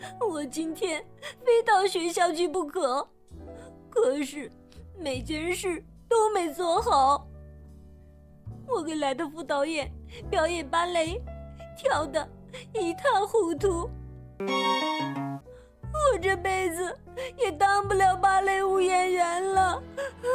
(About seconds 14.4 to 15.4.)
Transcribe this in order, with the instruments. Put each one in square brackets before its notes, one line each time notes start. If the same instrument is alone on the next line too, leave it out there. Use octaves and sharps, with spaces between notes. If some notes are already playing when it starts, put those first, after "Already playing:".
Already playing: [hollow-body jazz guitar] G3
[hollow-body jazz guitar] C4 [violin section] A#5 C#6
[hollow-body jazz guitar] C4
D#4
C#3
C#3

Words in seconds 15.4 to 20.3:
我这辈子也当不了芭蕾舞演员了，